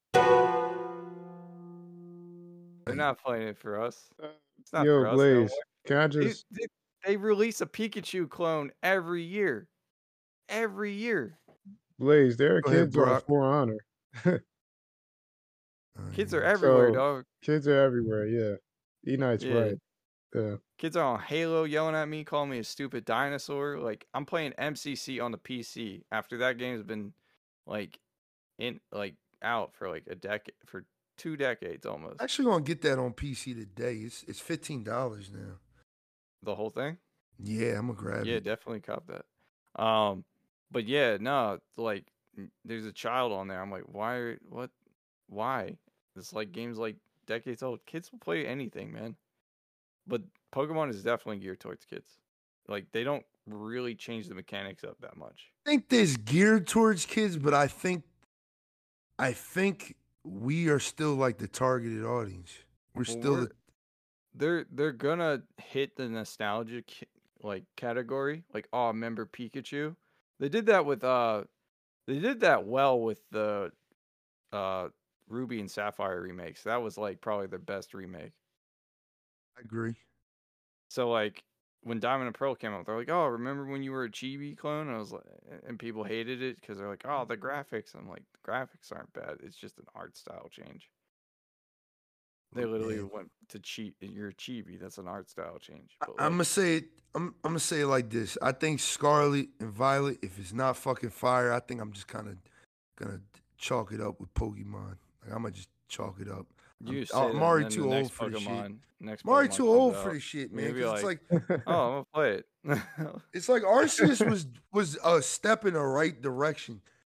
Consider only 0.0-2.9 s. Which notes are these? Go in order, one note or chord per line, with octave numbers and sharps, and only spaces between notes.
F3 F#4 B4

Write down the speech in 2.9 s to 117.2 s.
They're not playing it for us. Uh, It's not Yo, for us. no Blaze, way. can I just they, they release a Pikachu clone every year. Every year. Blaze? There are Go ahead, kids on For Honor. Kids are everywhere, So- dog. Kids are everywhere. Yeah, E Knight's Yeah. right. Yeah, Kids are on Halo yelling at me, calling me a stupid dinosaur. Like I'm playing MCC on the PC after that game's been like in like out for like a decade for two decades almost. Actually, gonna get that on PC today. It's it's fifteen dollars now. The whole thing. Yeah, I'm gonna grab yeah, it. Yeah, definitely cop that. Um, but yeah, no, like there's a child on there. I'm like, why? Are, what? Why? It's like games like decades old. Kids will play anything, man. But Pokemon is definitely geared towards kids. Like they don't really change the mechanics up that much. I think this geared towards kids, but I think I think we are still like the targeted audience. We're Well, still we're- the They're they're gonna hit the nostalgic like category. Like, oh, remember Pikachu? They did that with uh, they did that well with the uh Ruby and Sapphire remakes. That was like probably their best remake. I agree. So like when Diamond and Pearl came out, they're like, "Oh, remember when you were a Chibi clone?" And I was like, and people hated it because they're like, "Oh, the graphics." I'm like, the graphics aren't bad. It's just an art style change. They oh, literally man, went to cheat. You're a Chibi. That's an art style change. But I'm gonna say it. I'm I'm gonna say it like this. I think Scarlet and Violet, if it's not fucking fire, I think I'm just kind of gonna chalk it up with Pokemon. Like I'm gonna just chalk it up. You I'm- Mari too old for this shit. Next Mari too old for this shit, man. gonna be 'cause like, it's like oh, I'm gonna play it. It's like Arceus was was a step in the right direction.